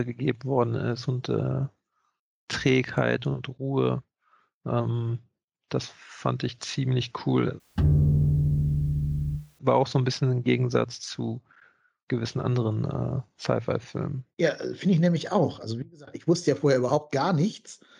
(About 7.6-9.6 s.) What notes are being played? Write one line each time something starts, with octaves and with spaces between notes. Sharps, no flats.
F1 D2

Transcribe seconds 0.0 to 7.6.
gegeben worden ist und äh, Trägheit und Ruhe. Ähm, das fand ich ziemlich cool.